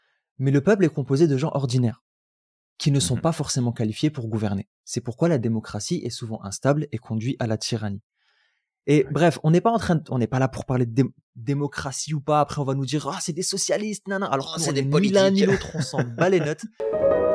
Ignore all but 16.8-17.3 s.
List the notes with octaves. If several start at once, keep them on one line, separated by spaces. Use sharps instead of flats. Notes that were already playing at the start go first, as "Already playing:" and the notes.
Already playing: A4 C#5
D#5
C#5
B4 D#5